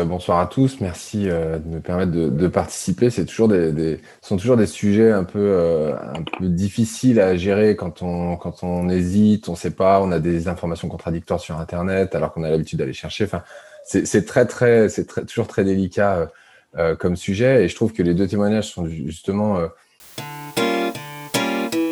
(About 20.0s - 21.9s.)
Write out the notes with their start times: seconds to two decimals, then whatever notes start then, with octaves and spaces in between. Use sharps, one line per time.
20.18 D3
20.57 G3 A#3 C#4 F4
20.95 D3
21.34 G3 A#3 C#4 F4
21.72 E3